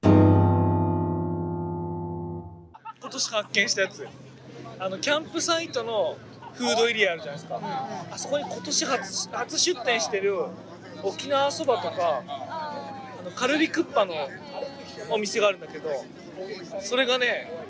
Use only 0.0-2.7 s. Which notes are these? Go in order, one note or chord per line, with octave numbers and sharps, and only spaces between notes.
E2 G2 F3 C4 D#4 G#4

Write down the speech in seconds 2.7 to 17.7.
今年発見したやつ。あのキャンプサイトのフードエリアあるじゃないですか、あそこに今年初初出店してる沖縄そばとかあのカルビクッパのお店があるんだけどそれがね